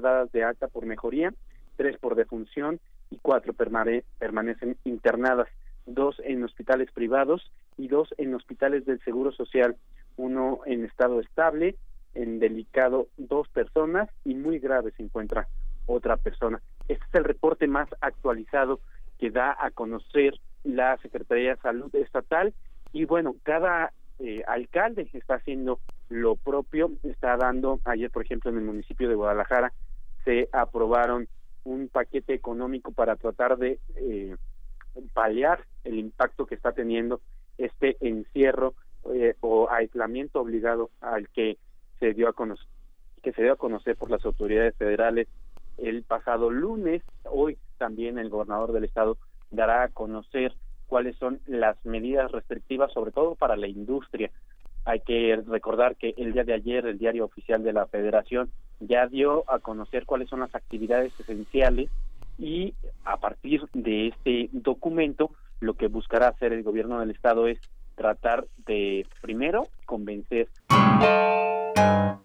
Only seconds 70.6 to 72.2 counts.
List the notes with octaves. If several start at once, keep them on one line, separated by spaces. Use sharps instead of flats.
D2 A2 C3 G3 G#3 G5 B5 C#6
A4 D#5 F5 A5
G2 D#4 C5 G#5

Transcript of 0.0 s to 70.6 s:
dadas de alta por mejoría, tres por defunción y cuatro permane- permanecen internadas, dos en hospitales privados y dos en hospitales del Seguro Social, uno en estado estable, en delicado dos personas y muy grave se encuentra otra persona. Este es el reporte más actualizado que da a conocer la Secretaría de Salud Estatal. Y bueno, cada eh, alcalde está haciendo lo propio, está dando, ayer por ejemplo en el municipio de Guadalajara se aprobaron un paquete económico para tratar de eh, paliar el impacto que está teniendo este encierro eh, o aislamiento obligado al que se dio a que se dio a conocer por las autoridades federales el pasado lunes. Hoy también el gobernador del estado dará a conocer cuáles son las medidas restrictivas sobre todo para la industria. Hay que recordar que el día de ayer el diario oficial de la Federación ya dio a conocer cuáles son las actividades esenciales y a partir de este documento lo que buscará hacer el gobierno del estado es tratar de primero convencer